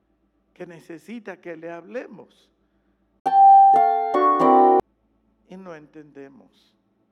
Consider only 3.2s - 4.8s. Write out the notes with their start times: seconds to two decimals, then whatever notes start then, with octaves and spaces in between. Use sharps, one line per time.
3.26 G5 A5
3.73 A4 F5
4.14 D4 F#4 C#6
4.40 C4 E4 A#4 D5